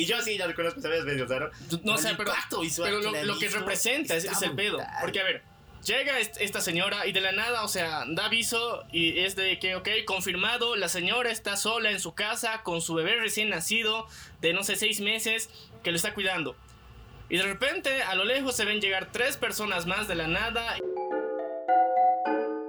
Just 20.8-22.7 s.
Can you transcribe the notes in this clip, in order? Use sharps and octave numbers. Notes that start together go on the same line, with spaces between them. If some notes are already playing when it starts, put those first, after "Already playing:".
Already playing: F#4 A4 C5
G#5
D#4 A4 C5 D#5
E5
E4 C5 F#5
F#5
D#4 A4 C#5 A5